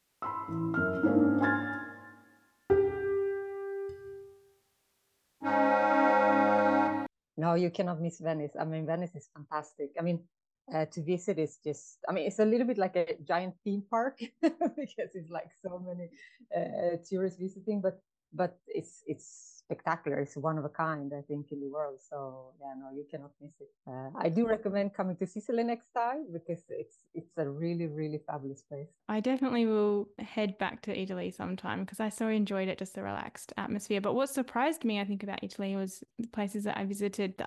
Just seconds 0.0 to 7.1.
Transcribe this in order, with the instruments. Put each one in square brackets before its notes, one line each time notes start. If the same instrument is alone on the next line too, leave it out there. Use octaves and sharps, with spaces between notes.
[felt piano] B5 C6 E6
A1
F#2 F6
G#2 A#3 C#4 D4
G#5 C6 F6 G#6 A6
[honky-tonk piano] G4
[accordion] G#2 C#4 D#4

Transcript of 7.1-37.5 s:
No, you cannot miss Venice. I mean, Venice is fantastic. I mean, uh, to visit is just i mean it's a little bit like a giant theme park because it's like so many uh, tourists visiting but but it's it's spectacular. It's one of a kind, I think, in the world. So yeah, no, you cannot miss it. Uh, I do recommend coming to Sicily next time because it's it's a really really fabulous place. I definitely will head back to Italy sometime because I so enjoyed it, just the relaxed atmosphere. But what surprised me, I think, about Italy was the places that I visited, the